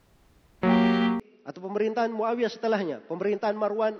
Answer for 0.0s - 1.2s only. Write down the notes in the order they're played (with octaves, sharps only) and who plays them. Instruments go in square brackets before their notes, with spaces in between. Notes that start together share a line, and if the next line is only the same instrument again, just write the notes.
[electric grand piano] F#3 [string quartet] A#3 G4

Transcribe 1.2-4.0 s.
atau pemerintahan Muawiyah setelahnya, pemerintahan Marwan,